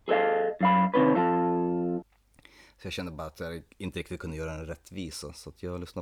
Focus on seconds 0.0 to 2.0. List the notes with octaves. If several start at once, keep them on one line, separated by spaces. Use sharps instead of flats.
G#4 A4 B4 D#5 F5
F#2 F5 B5
C3 D#3 C4 C#4 B4
F2 F4 A4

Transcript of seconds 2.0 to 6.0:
Så jag kände bara att jag inte riktigt kunde göra den rättvisa, så jag lyssnar